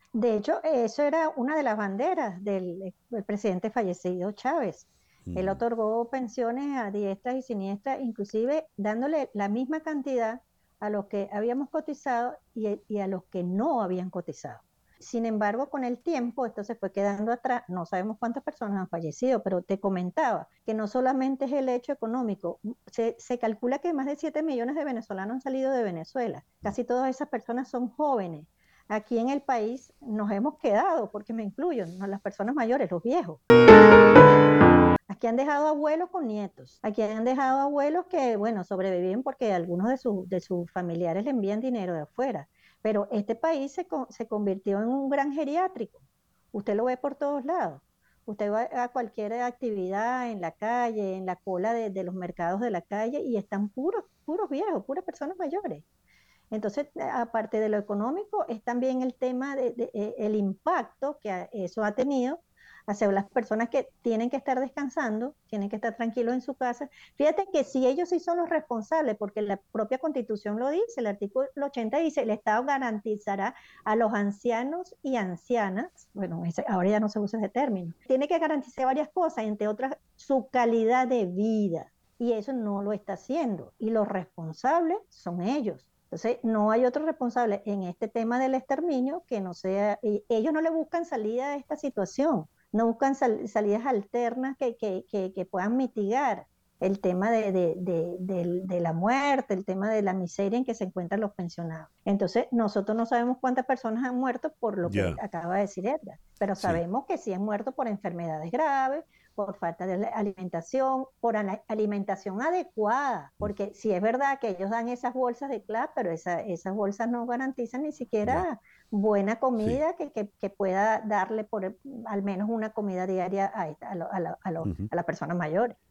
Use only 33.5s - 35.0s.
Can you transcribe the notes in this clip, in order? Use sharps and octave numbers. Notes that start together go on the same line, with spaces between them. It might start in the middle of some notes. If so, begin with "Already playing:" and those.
Already playing: B2 A#4
G#3 A4
A#4
D3 B4
F2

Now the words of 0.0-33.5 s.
De hecho, eso era una de las banderas del, presidente fallecido Chávez. Él mm. otorgó pensiones a diestras y siniestras, inclusive dándole la misma cantidad a los que habíamos cotizado y, a los que no habían cotizado. Sin embargo, con el tiempo esto se fue quedando atrás. No sabemos cuántas personas han fallecido, pero te comentaba que no solamente es el hecho económico. Se, calcula que más de 7 millones de venezolanos han salido de Venezuela. Casi todas esas personas son jóvenes. Aquí en el país nos hemos quedado, porque me incluyo, las personas mayores, los viejos.